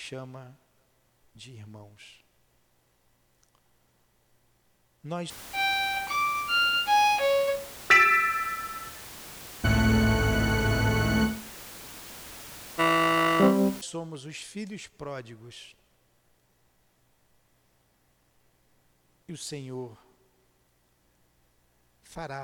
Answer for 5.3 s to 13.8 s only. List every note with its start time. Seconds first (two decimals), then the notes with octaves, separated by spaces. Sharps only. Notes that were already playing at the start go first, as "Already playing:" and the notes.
5.55 G5
6.08 D6
6.49 F6
6.87 G#5
7.20 C#5
7.90 E6 A6 B6 D7 E7
9.63 G#1 C#2 A2 A3 F#6 C#7
12.79 E3
13.40 G3 C4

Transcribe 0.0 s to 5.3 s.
chama de irmãos. Nós